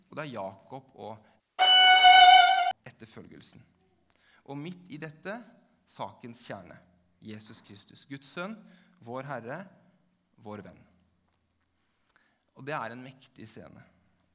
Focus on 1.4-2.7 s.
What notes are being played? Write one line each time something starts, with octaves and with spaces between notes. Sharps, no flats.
F#5